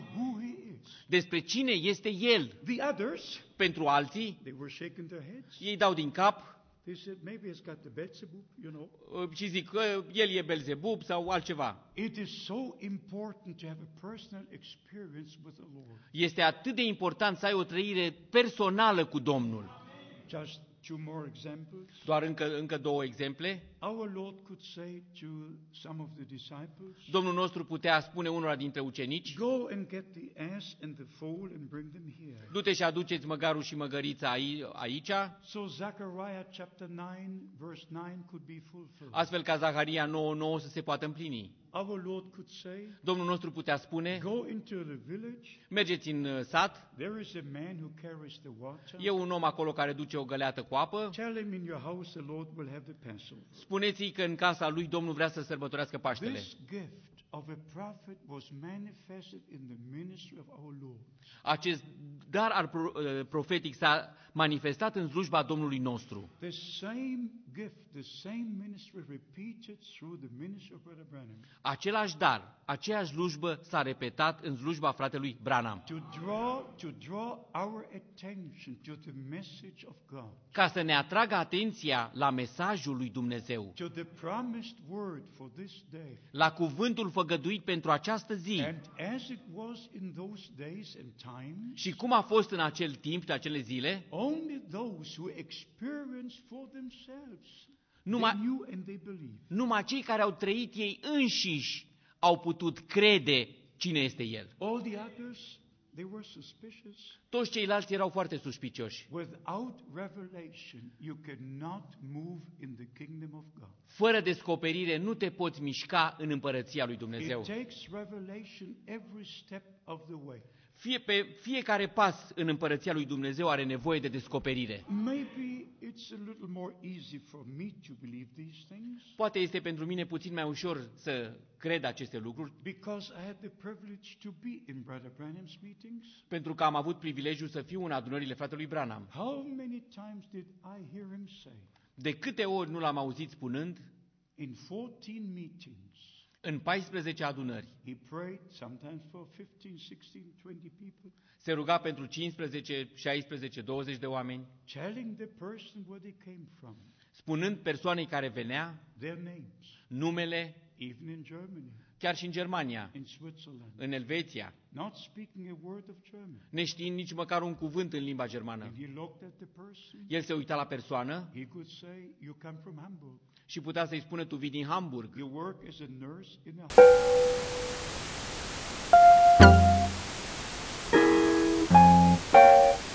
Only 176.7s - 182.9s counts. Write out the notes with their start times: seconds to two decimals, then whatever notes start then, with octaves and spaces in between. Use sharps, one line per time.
176.78 B4 C#5 G5 G#5
178.93 F5
179.40 F2 G3 F6
180.93 E4 G#4 A#4
181.70 F2 G#5
182.34 A#4 C#5 F5 G5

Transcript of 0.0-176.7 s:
who he is. despre cine este El. The others, Pentru alții, they were shaking their heads. ei dau din cap They said, maybe it's got the Beelzebub, you know. uh, și zic că El e Belzebub sau altceva. It is so important to have a personal experience with the Lord. Este atât de important să ai o trăire personală cu Domnul. Just two more examples. Doar încă, încă două exemple. Our Lord could say to some of the disciples, Domnul nostru putea spune unora dintre ucenici, Go and get the ass and the foal and bring them here. du-te și aduceți măgarul și măgărița ai- aici, So Zechariah chapter 9, verse 9 could be fulfilled. astfel ca Zaharia 9.9 să se poată împlini. Our Lord could say, Domnul nostru putea spune, Go into the village. mergeți în uh, sat, There is a man who carries the water. e un om acolo care duce o găleată cu apă, Tell him in your house the Lord will have the Passover. spuneți-i că în casa lui Domnul vrea să sărbătorească Paștele. This gift of a prophet was manifested in the ministry of our Lord. Acest dar al pro- uh, profetic s-a manifestat în slujba Domnului nostru. The same gift, the same ministry repeated through the ministry of Brother Branham Același dar, aceeași slujbă s-a repetat în slujba fratelui Branham. to draw to draw our attention to the message of God, Ca să ne atragă atenția la mesajul lui Dumnezeu, to the promised word for this day. la cuvântul făgăduit pentru această zi. And as it was in those days and times, Și cum a fost în acel timp, în acele zile, only those who experienced for themselves Numai, They knew and they believed. numai cei care au trăit ei înșiși au putut crede cine este El. All the others, they were suspicious. Toți ceilalți erau foarte suspicioși. Without revelation, you cannot move in the kingdom of God. Fără descoperire nu te poți mișca în împărăția lui Dumnezeu. It takes revelation every step of the way. Fie, pe fiecare pas în împărăția lui Dumnezeu are nevoie de descoperire. Maybe it's a little more easy for me to believe these things Poate este pentru mine puțin mai ușor să cred aceste lucruri, because I had the privilege to be in Brother Branham's meetings. pentru că am avut privilegiul să fiu în adunările fratelui Branham. How many times did I hear him say De câte ori nu l-am auzit spunând, in 14 meetings, în 14 adunări, he prayed sometimes for 15, 16, 20 people, se ruga pentru 15, 16, 20 de oameni, telling the person where they came from, spunând persoanei care venea their names, numele, even in Germany, chiar și în Germania, in Switzerland, în Elveția, not speaking a word of German. neștiind nici măcar un cuvânt în limba germană. When he looked at the person, El se uita la persoană. He could say, You come from Hamburg. Și putea să-i spună, tu vii din Hamburg, You work as a nurse in a